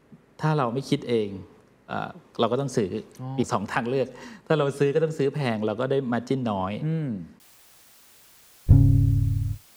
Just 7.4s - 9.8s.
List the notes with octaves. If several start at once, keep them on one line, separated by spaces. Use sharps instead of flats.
E1 G#2 C#3 C#4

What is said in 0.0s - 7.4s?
ถ้าเราไม่คิดเองเอ่อเราก็ต้องซื้ออมีสองทางเลือกถ้าเราซื้อก็ต้องซื้อแพงเราก็ได้มาจิ้นน้อยอืม